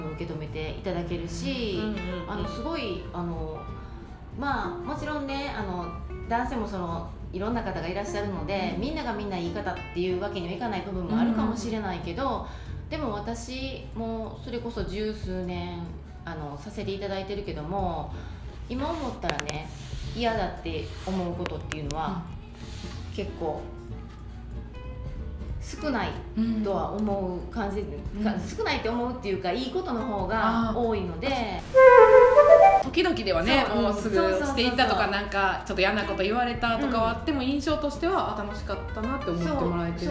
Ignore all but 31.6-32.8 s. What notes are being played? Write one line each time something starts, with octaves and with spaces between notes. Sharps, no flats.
C5
B4
A4
C5
B4
D5
E5
G5